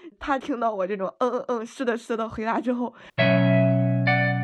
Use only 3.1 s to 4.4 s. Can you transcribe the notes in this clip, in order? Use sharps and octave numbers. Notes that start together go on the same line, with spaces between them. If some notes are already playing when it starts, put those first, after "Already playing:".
B2 F#3 C#4 C#5 E5
D5 F#5